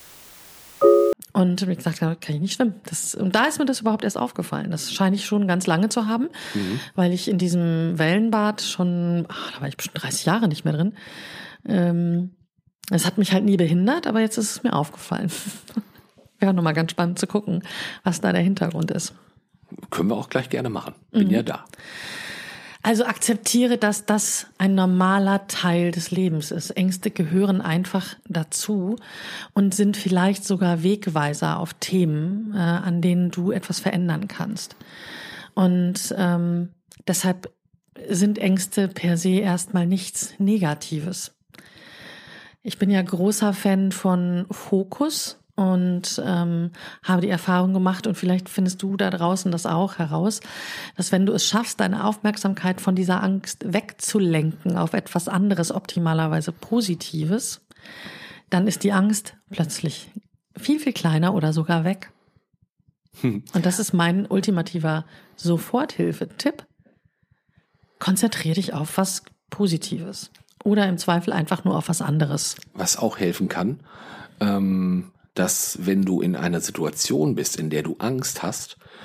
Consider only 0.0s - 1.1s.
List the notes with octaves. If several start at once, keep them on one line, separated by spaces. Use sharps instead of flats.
F4 G#4 C#5 D#6